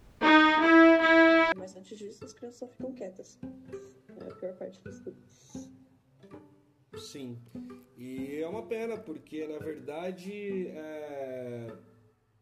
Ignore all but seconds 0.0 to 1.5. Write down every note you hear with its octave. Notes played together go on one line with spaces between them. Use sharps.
D#4
E4
E4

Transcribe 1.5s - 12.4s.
Mas antes disso, as crianças só ficam quietas. É a pior parte disso tudo. Sim. E é uma pena, porque na verdade é...